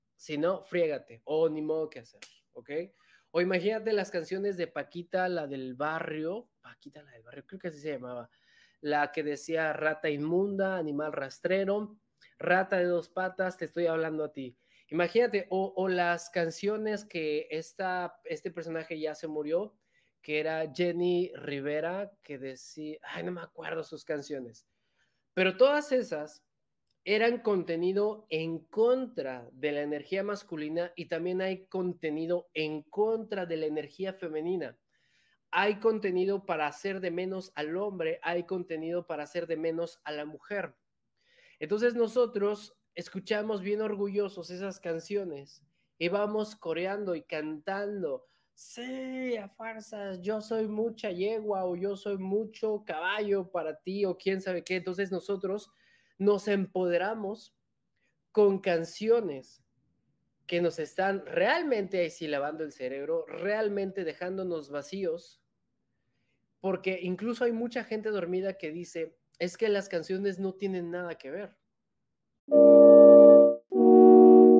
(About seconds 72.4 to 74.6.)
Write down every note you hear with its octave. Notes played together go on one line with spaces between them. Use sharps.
G#3 C#4 F4 A#4 D5
A#3 D#4 F#4